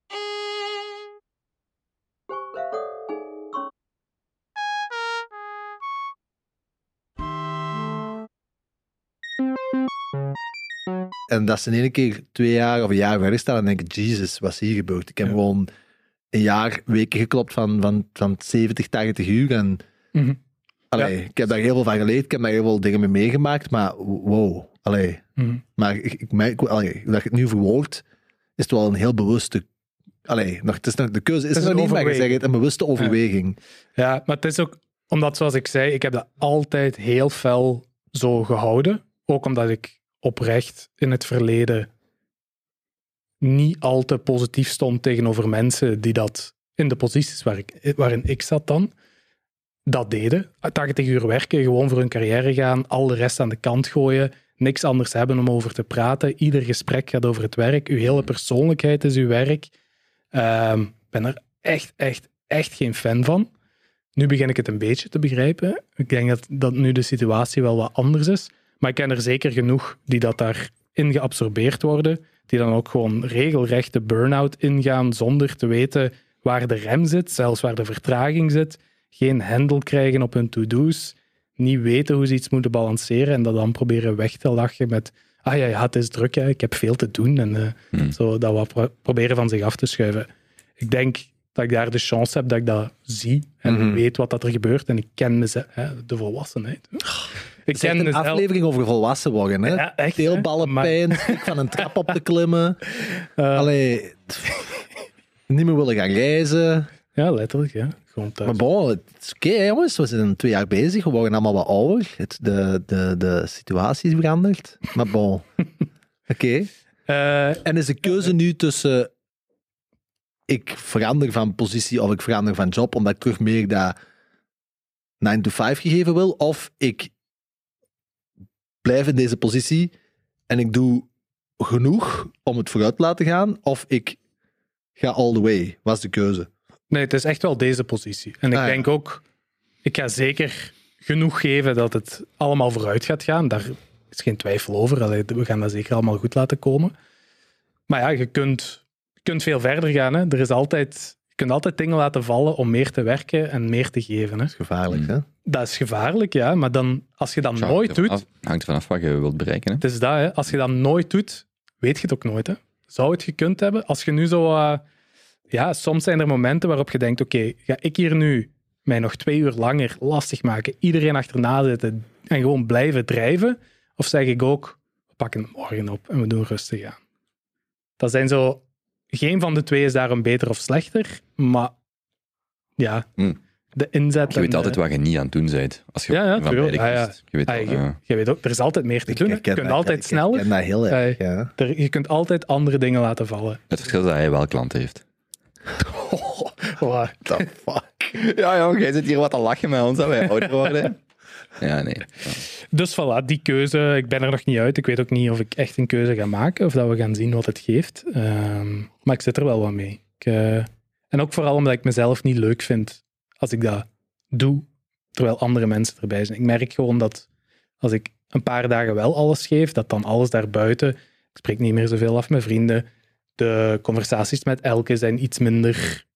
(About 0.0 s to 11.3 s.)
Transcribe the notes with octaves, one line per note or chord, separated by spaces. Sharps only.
G#4
G4 C5 G#5 C#6
A#4 C5 E5 F5
A4 C#5 D5 F#5 D#6
D#4 G#4 G#5
C#4 C#5 C6 C#6 E6
G#5
A#4
G#4
C#6
D#3 G4 E5 C6
A3
A#6
C4
C5
C4
C#6
C#3
A#5
D7
A#6
F#3
B5